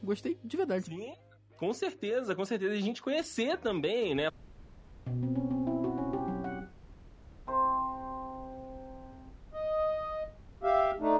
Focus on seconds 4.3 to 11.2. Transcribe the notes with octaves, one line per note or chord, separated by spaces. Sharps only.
B2
C4
C#4
C4
E4
F#4
C#4
G4
F#3
F#5
C3 C5
D#5
G4 E5 F5
A3 D4 D#4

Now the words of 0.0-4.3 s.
Gostei de verdade. Sim. Com certeza, com certeza. E a gente conhecer também, né?